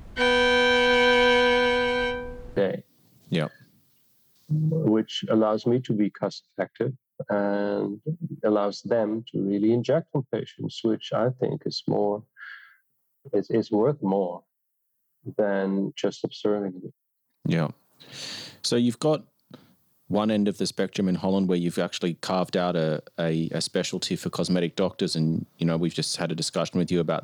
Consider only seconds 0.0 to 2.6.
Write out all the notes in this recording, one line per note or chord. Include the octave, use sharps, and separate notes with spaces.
B3 G5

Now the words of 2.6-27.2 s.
day. Yeah. which allows me to be cost effective and allows them to really inject on patients, which I think is more is, is worth more than just observing it. Yeah. So you've got one end of the spectrum in Holland where you've actually carved out a, a, a specialty for cosmetic doctors, and you know we've just had a discussion with you about